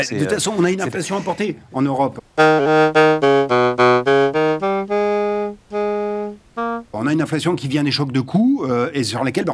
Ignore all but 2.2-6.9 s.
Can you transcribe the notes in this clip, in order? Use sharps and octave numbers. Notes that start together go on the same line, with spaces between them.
D#3
C#3
D#3
D#3
C#3
B2
B2
C#3
D#3
G3
G#3
G#3
A#3